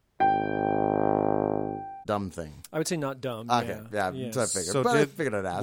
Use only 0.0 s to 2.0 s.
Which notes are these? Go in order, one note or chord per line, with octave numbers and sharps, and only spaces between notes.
G#1 G5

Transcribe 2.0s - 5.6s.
dumb thing? I would say not dumb. Okay, yeah, yeah. that's what I figured. So but I figured I'd ask.